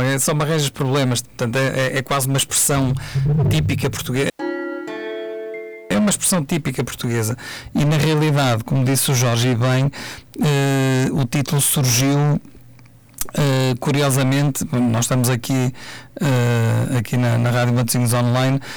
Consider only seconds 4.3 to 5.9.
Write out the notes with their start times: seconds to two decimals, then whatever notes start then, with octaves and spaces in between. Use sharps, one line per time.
4.39 C#4 D#4 F4
4.87 A3
5.54 C7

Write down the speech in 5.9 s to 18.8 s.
é uma expressão típica portuguesa. E na realidade, como disse o Jorge bem, eh, o título surgiu Uh, curiosamente, nós estamos aqui, uh, aqui na, na Rádio Matosinhos Online